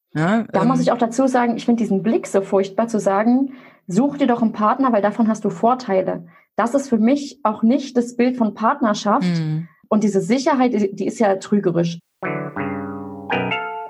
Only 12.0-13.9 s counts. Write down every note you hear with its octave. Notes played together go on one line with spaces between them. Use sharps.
D3 E3 F#3
G2 C#3
B1 F#2 B3 A#4 G5 G#5
A4 F5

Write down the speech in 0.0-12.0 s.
Ja, da ähm, muss ich auch dazu sagen, ich finde diesen Blick so furchtbar zu sagen, such dir doch einen Partner, weil davon hast du Vorteile. Das ist für mich auch nicht das Bild von Partnerschaft, mhm. Und diese Sicherheit, die ist ja trügerisch.